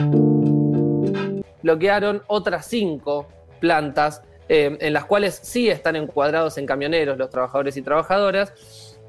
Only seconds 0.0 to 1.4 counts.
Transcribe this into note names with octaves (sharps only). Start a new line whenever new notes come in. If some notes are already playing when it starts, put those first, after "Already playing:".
Already playing: D3
A3 D4 F4 A#4
D3
A3 D4 F4 A#4
G3